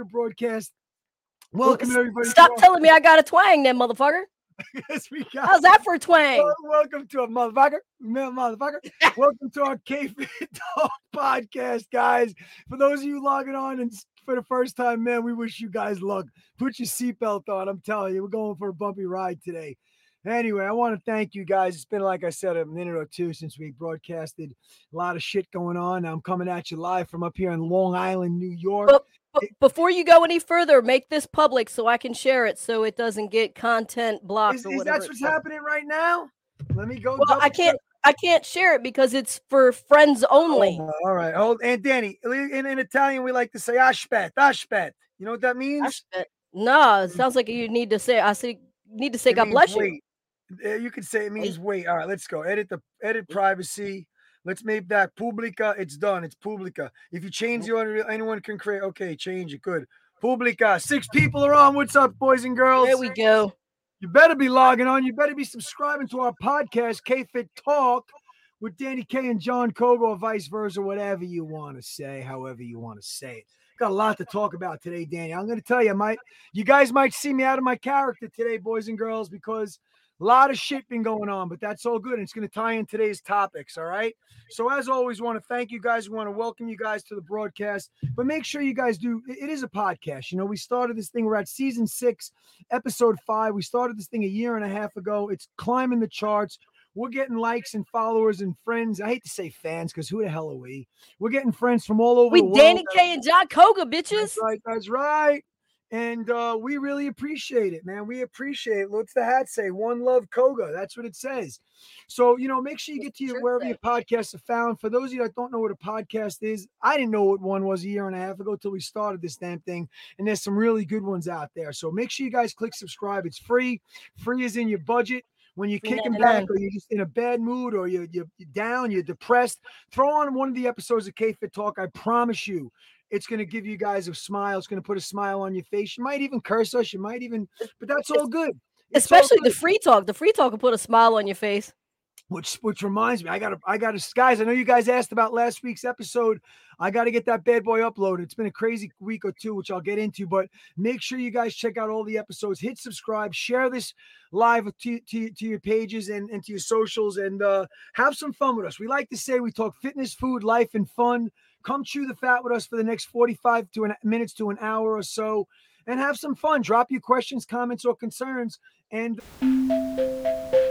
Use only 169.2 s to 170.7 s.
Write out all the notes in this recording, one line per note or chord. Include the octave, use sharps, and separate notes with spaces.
C4
E5
C5
E5
C5